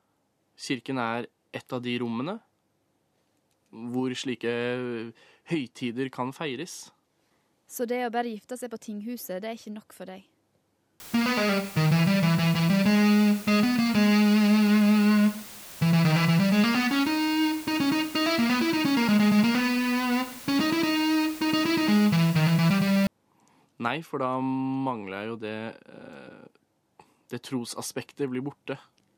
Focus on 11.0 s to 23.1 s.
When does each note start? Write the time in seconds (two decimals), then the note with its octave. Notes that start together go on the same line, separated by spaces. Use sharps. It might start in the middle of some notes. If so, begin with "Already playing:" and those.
11.14 A#3
11.26 B3
11.37 G#3
11.49 G3
11.77 D#3
11.91 E3
12.07 G3
12.23 E3
12.39 E3
12.55 E3
12.70 G3
12.86 G#3
13.48 G#3
13.63 B3
13.79 A#3
13.95 G#3
15.82 E3
15.93 E3
16.05 D#3
16.16 E3
16.28 E3
16.40 G3
16.52 G#3
16.64 A#3
16.75 B3
16.91 C#4
17.06 D#4
17.68 D#4
17.80 C#4
17.92 D#4
18.15 D#4
18.26 E4
18.39 A#3
18.50 B3
18.61 E4
18.73 D#4
18.85 C#4
18.97 A#3
19.08 G#3
19.20 G#3
19.32 G#3
19.44 A#3
19.55 B3
20.48 C#4
20.60 D#4
20.72 E4
20.83 D#4
21.42 D#4
21.53 D#4
21.65 E4
21.77 D#4
21.88 G#3
22.12 E3
22.35 D#3
22.47 E3
22.59 E3
22.70 G3
22.82 G3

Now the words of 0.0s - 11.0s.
Kirken er et av de rommene hvor slike høytider kan feires. Så det å bare gifte seg på tinghuset, det er ikke nok for deg?